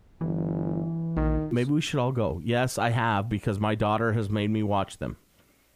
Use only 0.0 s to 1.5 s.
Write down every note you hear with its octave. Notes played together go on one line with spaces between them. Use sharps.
G1 E3
A#1 D#3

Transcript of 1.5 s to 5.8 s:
Maybe we should all go. Yes, I have because my daughter has made me watch them.